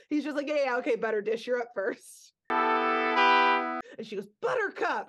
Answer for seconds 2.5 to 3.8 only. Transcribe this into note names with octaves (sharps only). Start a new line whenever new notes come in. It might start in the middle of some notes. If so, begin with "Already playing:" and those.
Already playing: B3 E4 G4 A4
G4 B4